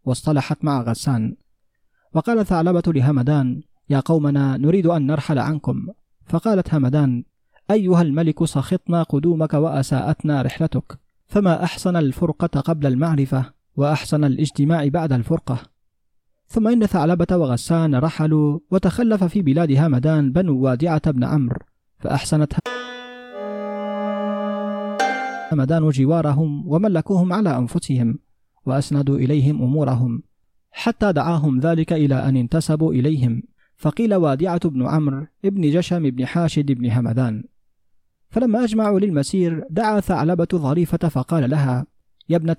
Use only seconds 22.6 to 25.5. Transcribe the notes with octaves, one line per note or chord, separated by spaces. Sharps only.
B3
G#3 G#4 D5
C4 F5 G5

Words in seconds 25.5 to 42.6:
همدان جوارهم وملكوهم على أنفسهم. وأسندوا إليهم أمورهم حتى دعاهم ذلك إلى أن انتسبوا إليهم. فقيل وادعة بن عمرو ابن جشم بن حاشد بن همدان. فلما أجمعوا للمسير دعا ثعلبة ظريفة فقال لها يا ابنة